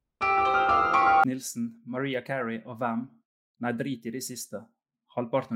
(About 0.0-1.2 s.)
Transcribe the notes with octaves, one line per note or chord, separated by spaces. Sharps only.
G4 D6 E6
D6 E6
C5
D#6 F6
F5 D6 E6
G4 C#6 D#6
F6